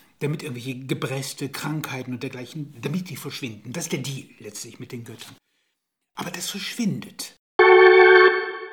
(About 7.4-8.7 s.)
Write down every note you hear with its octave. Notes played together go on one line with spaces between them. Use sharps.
F#4 A4 G5 A5 C#6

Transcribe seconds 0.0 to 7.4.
damit irgendwelche Gebräste, Krankheiten und dergleichen, damit die verschwinden. Das ist der Deal letztlich mit den Göttern. Aber das verschwindet.